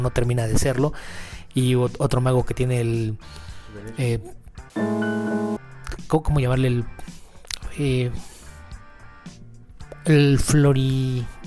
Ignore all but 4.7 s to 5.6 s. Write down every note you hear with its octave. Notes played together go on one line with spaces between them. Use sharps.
A2 G#3 A6
F#6
A2 G#3 F#6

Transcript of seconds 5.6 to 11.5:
¿cómo, cómo llamarle el eh, el flori